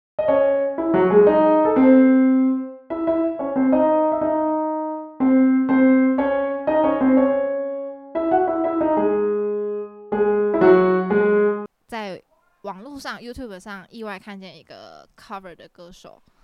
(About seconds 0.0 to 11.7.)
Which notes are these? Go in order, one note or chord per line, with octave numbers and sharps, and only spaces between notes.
D#5
C#4 C#5
E4
F#3 F#4
G#3 G#4
D#4 D#5
A4
C4 C5
E4 E5
E4 E5
C#4 C#5
C4 C5
D#4 D#5
E5
D#4 D#5
C4 C5
C4 C5
C#4 C#5
D#4 D#5
C#4 C#5
C4 C5
C#4 C#5
E4 E5
F#4 F#5
E4 E5
E4 E5
D#4 D#5
G#3 G#4
G#3 G#4
E4
F#3 F#4
G#3 G#4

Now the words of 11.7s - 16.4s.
在 网络上 YouTube 上意外看见一个 cover 的歌手，